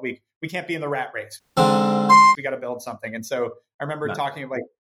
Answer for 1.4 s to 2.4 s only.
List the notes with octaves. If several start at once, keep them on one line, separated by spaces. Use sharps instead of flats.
G#2 D3 C4
C6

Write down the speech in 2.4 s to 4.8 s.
We got to build something. And so I remember nice. talking like